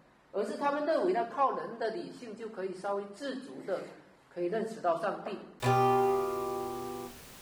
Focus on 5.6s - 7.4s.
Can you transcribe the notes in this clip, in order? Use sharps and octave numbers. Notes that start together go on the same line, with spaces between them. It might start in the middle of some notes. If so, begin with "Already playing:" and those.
B2 F4 G4